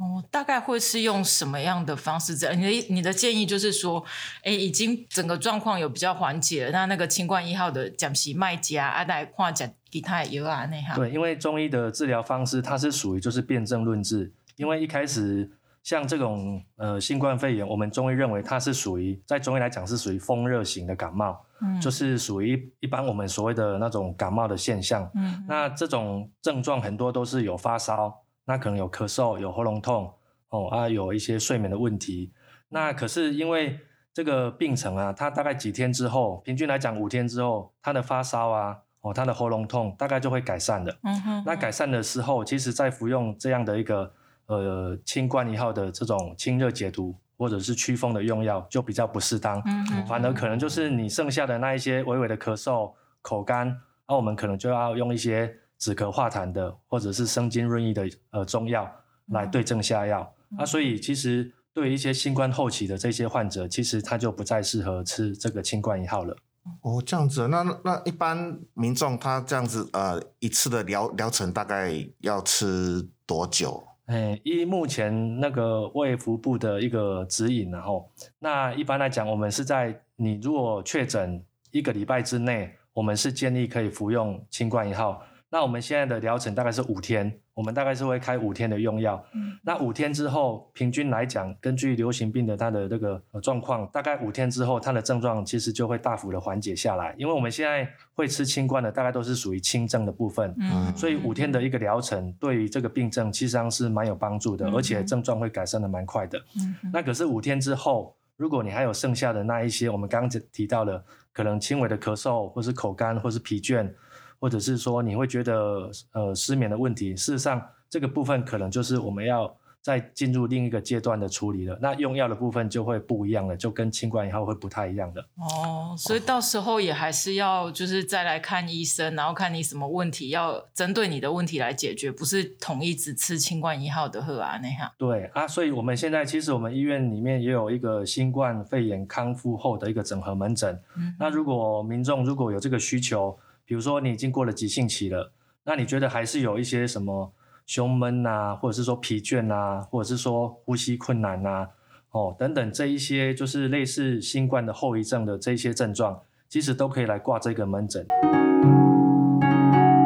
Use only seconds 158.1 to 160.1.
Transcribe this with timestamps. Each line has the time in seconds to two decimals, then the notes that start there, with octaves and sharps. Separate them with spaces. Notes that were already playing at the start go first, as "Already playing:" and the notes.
Already playing: F#4 A#4
158.23 D#4
158.33 C#4
158.62 C#3 F#3
159.41 C#4
159.51 D#4
159.72 C#4 F#4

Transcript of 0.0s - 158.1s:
哦，大概会是用什么样的方式治疗？你的你的建议就是说，诶，已经整个状况有比较缓解了，那那个清冠一号的讲皮卖家啊，来换讲其他有啊那哈。对，因为中医的治疗方式，它是属于就是辨证论治。因为一开始像这种呃新冠肺炎，我们中医认为它是属于在中医来讲是属于风热型的感冒，嗯，就是属于一般我们所谓的那种感冒的现象，嗯，那这种症状很多都是有发烧，那可能有咳嗽，有喉咙痛，哦啊，有一些睡眠的问题，那可是因为这个病程啊，它大概几天之后，平均来讲五天之后，它的发烧啊，哦，它的喉咙痛大概就会改善的，嗯哼哼，那改善的时候，其实在服用这样的一个。呃，清冠一号的这种清热解毒或者是祛风的用药就比较不适当，嗯嗯，反而可能就是你剩下的那一些微微的咳嗽、口干，那、啊、我们可能就要用一些止咳化痰的或者是生津润液的呃中药来对症下药。那、嗯啊、所以其实对于一些新冠后期的这些患者，其实他就不再适合吃这个清冠一号了。哦，这样子，那那一般民众他这样子呃一次的疗疗程大概要吃多久？哎，依目前那个卫福部的一个指引，然后那一般来讲，我们是在你如果确诊一个礼拜之内，我们是建议可以服用清冠一号。那我们现在的疗程大概是五天，我们大概是会开五天的用药。嗯，那五天之后，平均来讲，根据流行病的它的这个状况，大概五天之后，它的症状其实就会大幅的缓解下来。因为我们现在会吃清冠的，大概都是属于轻症的部分。嗯，所以五天的一个疗程，对于这个病症，其实上是蛮有帮助的，而且症状会改善的蛮快的。嗯，那可是五天之后，如果你还有剩下的那一些，我们刚刚提到的，可能轻微的咳嗽，或是口干，或是疲倦。或者是说你会觉得呃失眠的问题，事实上这个部分可能就是我们要再进入另一个阶段的处理了。那用药的部分就会不一样了，就跟清冠一号会不太一样的。哦，所以到时候也还是要就是再来看医生，然后看你什么问题，要针对你的问题来解决，不是统一只吃清冠一号的喝啊那样。对啊，所以我们现在其实我们医院里面也有一个新冠肺炎康复后的一个整合门诊。嗯，那如果民众如果有这个需求。比如说你已经过了急性期了，那你觉得还是有一些什么胸闷啊，或者是说疲倦啊，或者是说呼吸困难啊，哦等等这一些就是类似新冠的后遗症的这些症状，其实都可以来挂这个门诊。